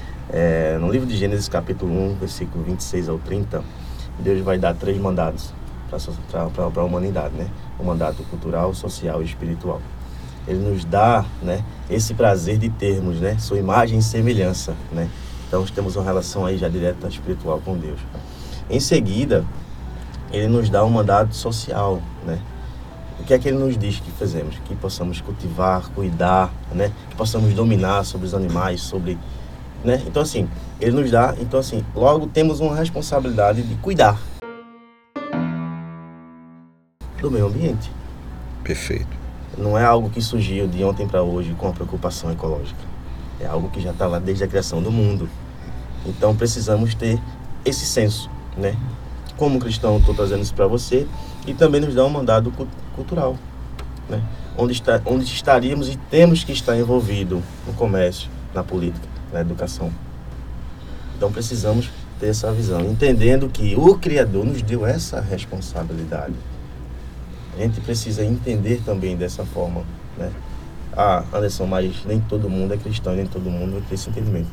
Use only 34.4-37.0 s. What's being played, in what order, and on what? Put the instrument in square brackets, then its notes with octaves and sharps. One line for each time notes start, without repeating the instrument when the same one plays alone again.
[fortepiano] A#3
D4
E2